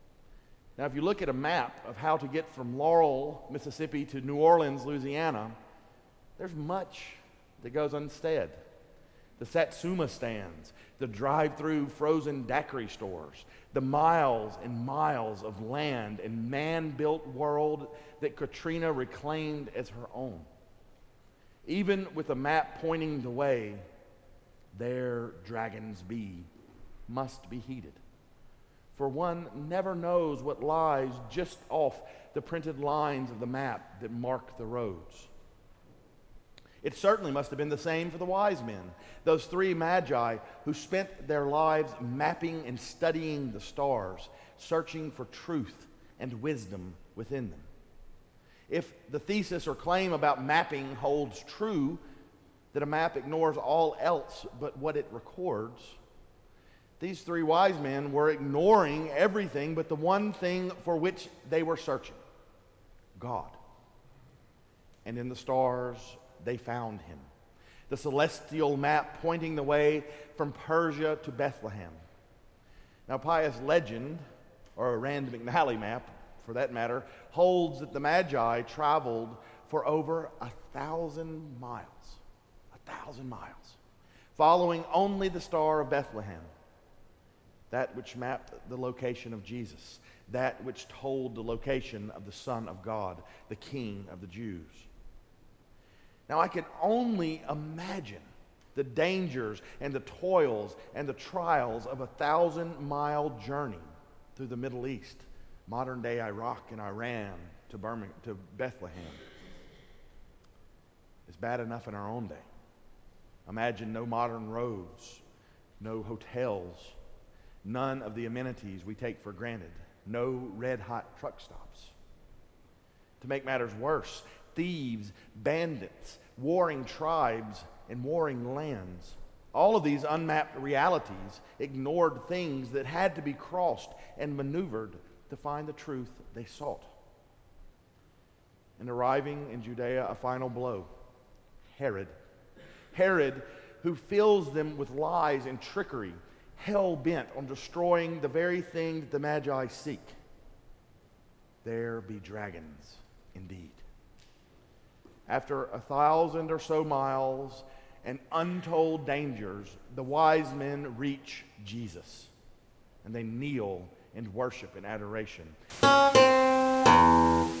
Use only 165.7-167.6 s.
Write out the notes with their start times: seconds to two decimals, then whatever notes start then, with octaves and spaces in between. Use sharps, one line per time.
165.83 C#4
166.15 C4
166.86 E2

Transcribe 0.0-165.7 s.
Now, if you look at a map of how to get from Laurel, Mississippi to New Orleans, Louisiana, there's much that goes unsaid the Satsuma stands, the drive through frozen daiquiri stores, the miles and miles of land and man built world that Katrina reclaimed as her own. Even with a map pointing the way, there dragons be must be heeded. For one never knows what lies just off the printed lines of the map that mark the roads. It certainly must have been the same for the wise men, those three magi who spent their lives mapping and studying the stars, searching for truth and wisdom within them. If the thesis or claim about mapping holds true, that a map ignores all else but what it records, these three wise men were ignoring everything but the one thing for which they were searching God. And in the stars they found him. The celestial map pointing the way from Persia to Bethlehem. Now, pious legend, or a Rand McNally map for that matter, holds that the Magi traveled for over a thousand miles. A thousand miles. Following only the star of Bethlehem, that which mapped the location of Jesus, that which told the location of the Son of God, the King of the Jews. Now, I can only imagine the dangers and the toils and the trials of a thousand mile journey through the Middle East, modern day Iraq and Iran to, Birmingham, to Bethlehem. It's bad enough in our own day. Imagine no modern roads, no hotels, none of the amenities we take for granted, no red hot truck stops. To make matters worse, thieves, bandits, warring tribes, and warring lands. All of these unmapped realities ignored things that had to be crossed and maneuvered to find the truth they sought. And arriving in Judea, a final blow Herod. Herod, who fills them with lies and trickery, hell bent on destroying the very thing that the Magi seek. There be dragons indeed. After a thousand or so miles and untold dangers, the wise men reach Jesus and they kneel and worship and adoration.